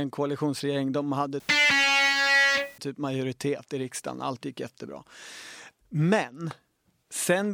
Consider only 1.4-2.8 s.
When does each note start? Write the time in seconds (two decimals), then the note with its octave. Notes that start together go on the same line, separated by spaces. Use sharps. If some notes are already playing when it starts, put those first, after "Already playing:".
1.50 D4
1.70 C#4